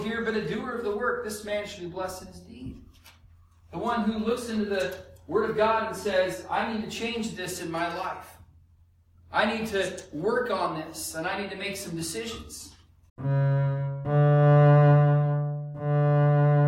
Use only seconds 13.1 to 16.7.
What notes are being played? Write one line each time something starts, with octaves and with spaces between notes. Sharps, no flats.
C#3
D3
D3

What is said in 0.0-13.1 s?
hearer, but a doer of the work, this man should be blessed in his deed. The one who looks into the Word of God and says, I need to change this in my life. I need to work on this, and I need to make some decisions.